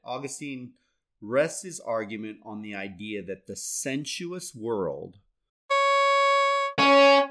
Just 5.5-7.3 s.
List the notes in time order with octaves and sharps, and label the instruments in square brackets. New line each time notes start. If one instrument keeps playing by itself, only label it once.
[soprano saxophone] C#5
[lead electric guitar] C#4 [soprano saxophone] C#5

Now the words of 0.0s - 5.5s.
Augustine rests his argument on the idea that the sensuous world,